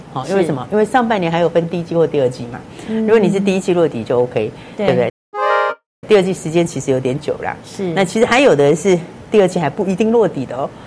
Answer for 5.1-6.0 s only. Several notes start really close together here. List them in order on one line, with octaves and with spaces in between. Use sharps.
G#4 C5 D5 D#5 A#4